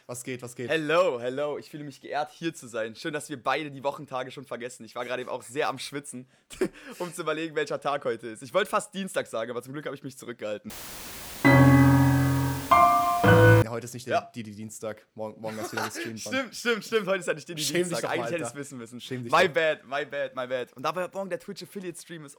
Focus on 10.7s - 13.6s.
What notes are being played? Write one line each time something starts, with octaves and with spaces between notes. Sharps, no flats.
F1 C#4 B6
F5 C6 D6
A1 F#6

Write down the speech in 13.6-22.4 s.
Ja, heute ist nicht der Ja. Didi Dienstag. Morgen, morgen ist wieder gestreamt. Stimmt, stimmt, stimmt. Heute ist ja nicht die Schäm dich Dienstag. doch mal, Eigentlich hätte ich es wissen müssen. Schäm dich my doch. bad, my bad, my bad. Und dabei morgen der Twitch Affiliate Stream ist.